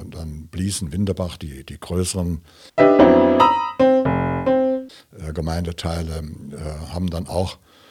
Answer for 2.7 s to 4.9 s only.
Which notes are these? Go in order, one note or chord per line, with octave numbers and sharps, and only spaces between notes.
D4 G4 B4 D#5 E5
F2 F#3 B3 C4 D4 E4
A#5 B5 D#6 E6
C4
F1
C4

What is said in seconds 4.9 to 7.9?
äh, Gemeindeteile, äh, haben dann auch